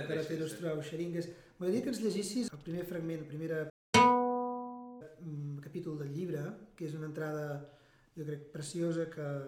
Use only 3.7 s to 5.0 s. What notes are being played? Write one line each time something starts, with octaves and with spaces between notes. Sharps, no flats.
B3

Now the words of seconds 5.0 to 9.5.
mm, capítol del llibre, que és una entrada, jo crec, preciosa, que,